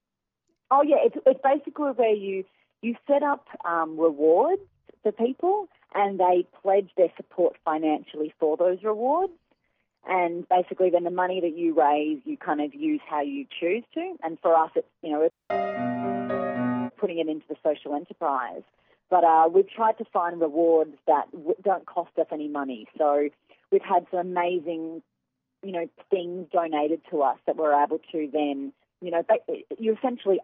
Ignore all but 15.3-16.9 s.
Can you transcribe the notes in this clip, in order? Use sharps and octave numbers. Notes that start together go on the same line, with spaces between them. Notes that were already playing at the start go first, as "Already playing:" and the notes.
G3 D#5 F5
B2
G3
G3 C#5 D#5
B2